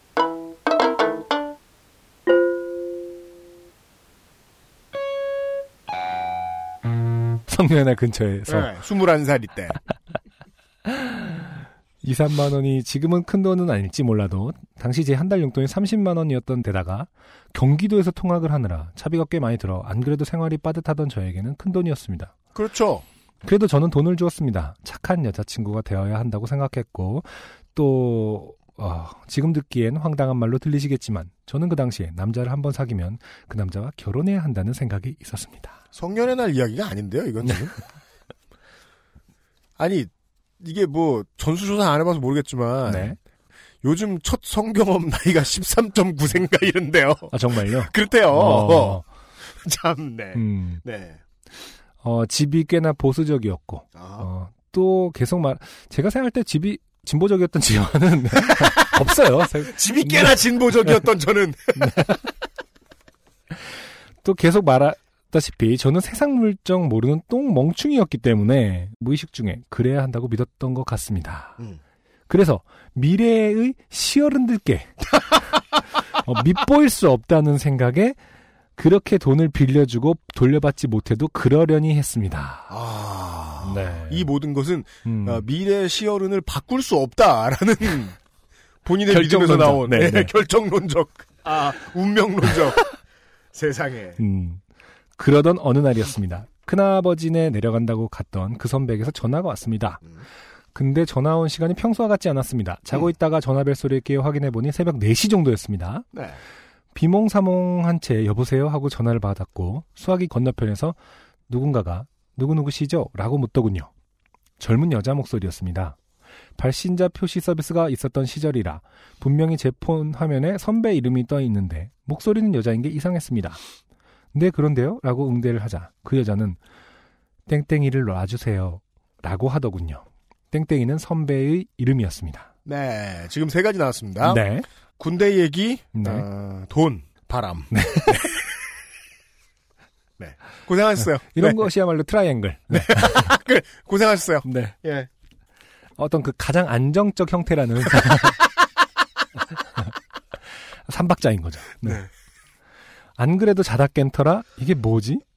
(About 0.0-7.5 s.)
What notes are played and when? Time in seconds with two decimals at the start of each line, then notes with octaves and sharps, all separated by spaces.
0.17 E3 B5
0.67 D#4 E5
0.80 C4 E4 A#4
0.99 D#3 E3 A3
1.31 D4
2.27 F4 C5
4.95 C#5
5.89 F#5 G#5
6.85 A#2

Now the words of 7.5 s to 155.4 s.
성년의 날 근처에서 네. 21살이 때. 2, 3만 원이 지금은 큰 돈은 아닐지 몰라도 당시 제한달 용돈이 30만 원이었던 데다가 경기도에서 통학을 하느라 차비가 꽤 많이 들어 안 그래도 생활이 빠듯하던 저에게는 큰 돈이었습니다. 그렇죠. 그래도 저는 돈을 주었습니다. 착한 여자친구가 되어야 한다고 생각했고 또 어, 지금 듣기엔 황당한 말로 들리시겠지만 저는 그 당시에 남자를 한번 사귀면 그 남자와 결혼해야 한다는 생각이 있었습니다. 성년의 날 이야기가 아닌데요, 이건 지금. 아니, 이게 뭐, 전수조사 안 해봐서 모르겠지만, 네. 요즘 첫 성경험 나이가 13.9세인가 이런데요. 아 정말요? 그렇대요. 어, 참, 네. 음, 네. 어, 집이 꽤나 보수적이었고 아, 어, 또 계속 말 제가 생각할 때 집이 진보적이었던 지역은 없어요. 집이 꽤나 진보적이었던 저는. 또 계속 말했다시피 저는 세상 물정 모르는 똥 멍충이었기 때문에 무의식 중에 그래야 한다고 믿었던 것 같습니다. 음. 그래서 미래의 시어른들께 어, 밉보일 수 없다는 생각에 그렇게 돈을 빌려주고 돌려받지 못해도 그러려니 했습니다. 아. 네. 이 모든 것은 음. 어, 미래 시어른을 바꿀 수 없다라는 본인의 믿음에서 결정론적. 나온 네, 네, 네. 결정론적, 아 운명론적 세상에. 음, 그러던 어느 날이었습니다. 큰아버지네 내려간다고 갔던 그 선배에게서 전화가 왔습니다. 음. 근데 전화 온 시간이 평소와 같지 않았습니다. 자고 음. 있다가 전화벨 소리를 깨어 확인해 보니 새벽 4시 정도였습니다. 네. 비몽사몽한 채 여보세요 하고 전화를 받았고 수화기 건너편에서 누군가가 누구누구시죠? 라고 묻더군요. 젊은 여자 목소리였습니다. 발신자 표시 서비스가 있었던 시절이라 분명히 제폰 화면에 선배 이름이 떠 있는데 목소리는 여자인 게 이상했습니다. 네 그런데요? 라고 응대를 하자 그 여자는 땡땡이를 놔주세요 라고 하더군요. 땡땡이는 선배의 이름이었습니다. 네. 지금 세 가지 나왔습니다. 네. 군대 얘기, 네. 어, 돈, 바람. 네. 고생하셨어요. 이런 네. 것이야말로 트라이앵글. 네. 그래, 고생하셨어요. 네. 예. 어떤 그 가장 안정적 형태라는 삼박자인 거죠. 네. 네. 안 그래도 자다 깬 터라 이게 뭐지?